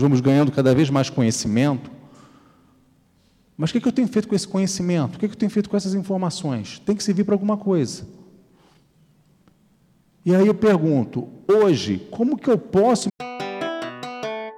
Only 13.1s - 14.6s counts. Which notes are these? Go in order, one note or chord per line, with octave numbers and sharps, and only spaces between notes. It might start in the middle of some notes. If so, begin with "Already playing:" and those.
B3
G3
E4
B2
B3
A3